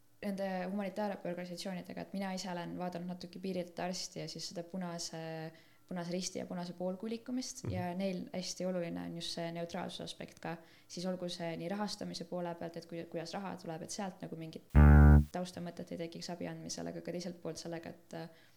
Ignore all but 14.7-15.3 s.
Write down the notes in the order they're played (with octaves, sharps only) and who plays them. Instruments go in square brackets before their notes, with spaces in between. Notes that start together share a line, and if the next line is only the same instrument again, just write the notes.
[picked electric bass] D2